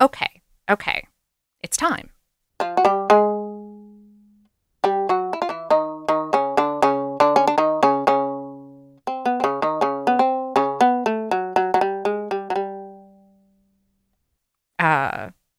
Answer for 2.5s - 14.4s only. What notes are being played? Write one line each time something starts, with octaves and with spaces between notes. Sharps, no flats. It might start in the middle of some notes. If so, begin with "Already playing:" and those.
F3 F4
F#4
G3 G4
G#3 G#4
G3 G4
F#3 F#4
E4
F4
E3 E4
D#3 D#4
D#3 D#4
C#3 C#4
D3 D4
C#3 C#4
D3 D4
C#4
D4
D#3 D#4
C#3 C#4
C#3 C#4
C4
B3
C4
C#3 C#4
D#3 D#4
C#3 C#4
B3
C4
C#3 C#4
B3
A3
F#3
F#3
F#3
G3
G#3
G3
F#3
G3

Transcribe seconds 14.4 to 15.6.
uh,